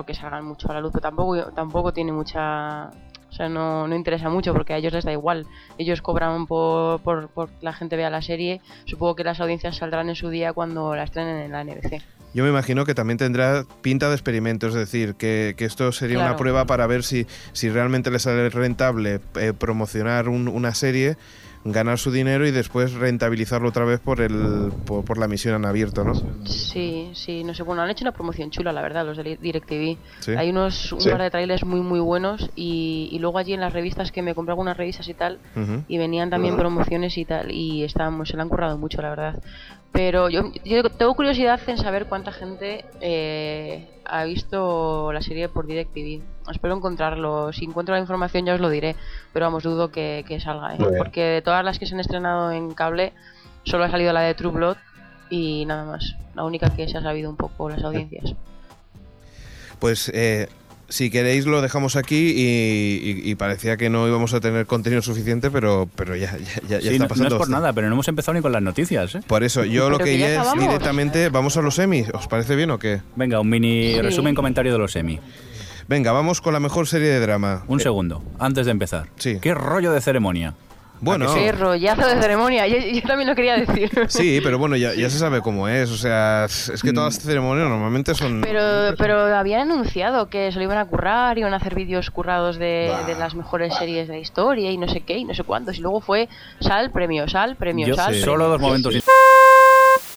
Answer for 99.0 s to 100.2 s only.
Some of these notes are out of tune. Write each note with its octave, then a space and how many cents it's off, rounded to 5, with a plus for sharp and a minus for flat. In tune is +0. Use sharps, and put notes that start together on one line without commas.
C5 +15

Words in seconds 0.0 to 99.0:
que salgan mucho a la luz, pero tampoco, tampoco tiene mucha... O sea, no, no interesa mucho porque a ellos les da igual. Ellos cobran por, por, por que la gente vea la serie. Supongo que las audiencias saldrán en su día cuando la estrenen en la NBC. Yo me imagino que también tendrá pinta de experimento, es decir, que, que esto sería una prueba para ver si, si realmente les sale rentable eh, promocionar un- una serie, ganar su dinero y después rentabilizarlo otra vez por, el, por, por la misión en abierto, ¿no? Sí, sí, no sé, bueno, han hecho una promoción chula, la verdad, los de DirecTV. Sí. Hay unos un Sí. par de trailers muy, muy buenos y, y luego allí en las revistas que me compré algunas revistas y tal, y venían también promociones y tal, y estaban, se le han currado mucho, la verdad. Pero yo, yo tengo curiosidad en saber cuánta gente eh, ha visto la serie por DirecTV. Espero encontrarlo. Si encuentro la información ya os lo diré, pero vamos, dudo que, que salga, ¿eh? Porque de todas las que se han estrenado en cable, solo ha salido la de True Blood y nada más. La única que se ha sabido un poco las audiencias. Pues eh, si queréis lo dejamos aquí y, y- y parecía que no íbamos a tener contenido suficiente, pero, pero ya, ya, ya- ya Sí, está no, no pasando. es por bastante. nada, pero no hemos empezado ni con las noticias. ¿eh? Por eso, yo lo que que iré es directamente, vamos a los semis, ¿os parece bien o qué? Venga, un mini Sí. resumen comentario de los semi. Venga, vamos con la mejor serie de drama. Un segundo, antes de empezar. Sí. ¿Qué rollo de ceremonia? Bueno, ¡Qué rollazo de ceremonia! Yo, yo también lo quería decir. sí, pero bueno, ya, ya se sabe cómo es. O sea, es que todas las ceremonias normalmente son... Pero, pero habían anunciado que se lo iban a currar, iban a hacer vídeos currados de, Bah. de las mejores series de la historia y no sé qué y no sé cuántos. Y luego fue sal, premio, sal, premio, Yo, sal. sí. solo dos Sí, momentos sí.